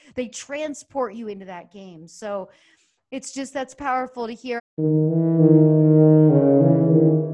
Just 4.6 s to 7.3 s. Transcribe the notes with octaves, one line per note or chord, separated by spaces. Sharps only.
D#3
E3
D#3
C#3
E3
D#3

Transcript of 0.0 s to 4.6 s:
They transport you into that game. So it's just that's powerful to hear.